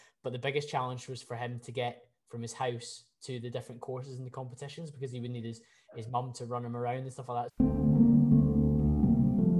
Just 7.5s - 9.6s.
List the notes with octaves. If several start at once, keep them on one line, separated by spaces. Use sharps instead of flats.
D2 A3 C4
D3
G3 A#3
D3
D2 A3 C4
D2
D2
C3 G3 A#3
C3
F3 A3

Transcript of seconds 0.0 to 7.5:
But the biggest challenge was for him to get from his house to the different courses and the competitions because he would need his his mum to run him around and stuff like that.